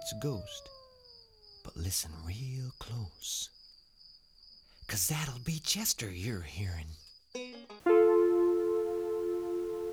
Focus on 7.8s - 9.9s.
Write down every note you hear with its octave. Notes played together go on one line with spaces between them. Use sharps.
F4 A4